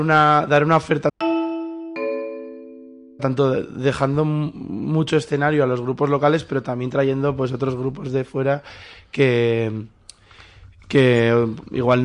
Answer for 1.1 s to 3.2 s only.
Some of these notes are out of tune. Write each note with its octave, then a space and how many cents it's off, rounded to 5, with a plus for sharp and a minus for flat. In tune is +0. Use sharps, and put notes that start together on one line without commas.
E4 +0 E5 +0 A5 +0
C4 -10 A4 +0 C#5 +15